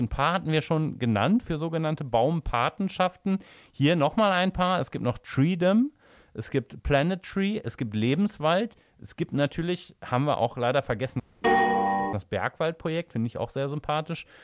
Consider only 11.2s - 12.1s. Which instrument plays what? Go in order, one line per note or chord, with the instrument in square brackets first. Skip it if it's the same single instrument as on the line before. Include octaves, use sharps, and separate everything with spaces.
[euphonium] G2 [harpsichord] A#3 F#4 [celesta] G5 A#6